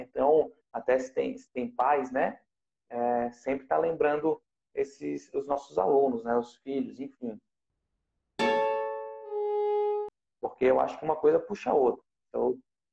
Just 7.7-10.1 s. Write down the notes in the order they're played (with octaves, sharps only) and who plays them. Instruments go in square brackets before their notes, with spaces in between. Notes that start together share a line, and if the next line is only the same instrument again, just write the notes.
[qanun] A4 C#5 A5
[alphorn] G#4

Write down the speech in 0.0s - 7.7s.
Então, até se tem, se tem pais, né? É, sempre está lembrando esses, os nossos alunos, né? Os filhos, enfim.